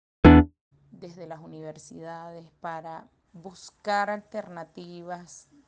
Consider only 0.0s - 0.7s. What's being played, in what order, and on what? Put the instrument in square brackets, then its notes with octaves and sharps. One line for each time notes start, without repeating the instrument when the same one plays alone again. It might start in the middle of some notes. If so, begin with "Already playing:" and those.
[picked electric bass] E2 E3 B3 D4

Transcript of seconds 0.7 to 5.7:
desde las universidades para buscar alternativas